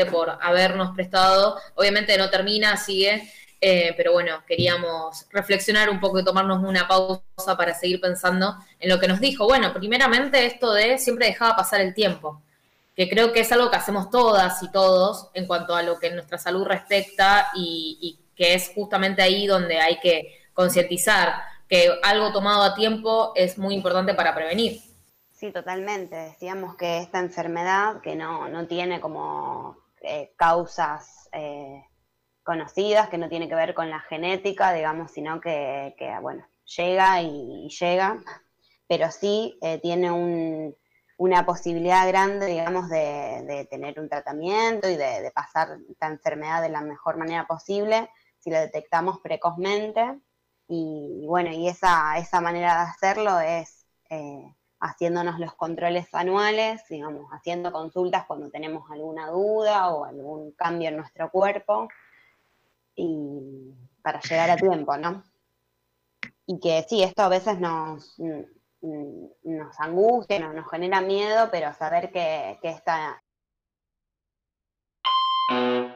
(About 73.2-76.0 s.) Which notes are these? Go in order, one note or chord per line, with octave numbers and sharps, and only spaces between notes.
C6
B2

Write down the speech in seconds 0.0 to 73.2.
por habernos prestado. Obviamente no termina, sigue eh, pero bueno, queríamos reflexionar un poco y tomarnos una pausa para seguir pensando en lo que nos dijo. Bueno, primeramente esto de siempre dejaba pasar el tiempo, que creo que es algo que hacemos todas y todos en cuanto a lo que nuestra salud respecta y que es justamente ahí donde hay que concientizar que algo tomado a tiempo es muy importante para prevenir. Sí, totalmente. Decíamos que esta enfermedad que no, no tiene como eh, causas eh, conocidas, que no tiene que ver con la genética, digamos, sino que, bueno, llega y, llega, pero sí eh, tiene una posibilidad grande, digamos, de, tener un tratamiento y de, pasar esta enfermedad de la mejor manera posible si lo detectamos precozmente. Y, bueno, y esa, esa manera de hacerlo es haciéndonos los controles anuales, digamos, haciendo consultas cuando tenemos alguna duda o algún cambio en nuestro cuerpo y para llegar a tiempo, ¿no? Y que sí, esto a veces nos, mm, angustia, nos, nos genera miedo, pero saber que, esta